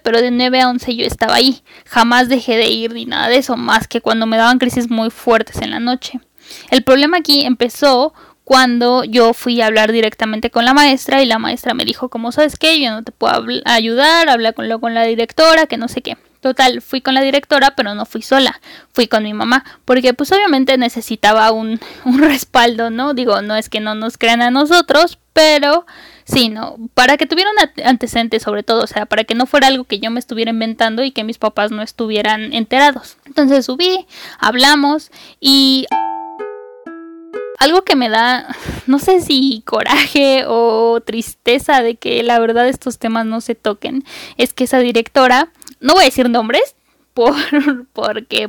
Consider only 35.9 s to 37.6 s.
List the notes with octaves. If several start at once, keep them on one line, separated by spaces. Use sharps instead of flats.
E4 G5 A5
G#4 B4
E4
G#4 B4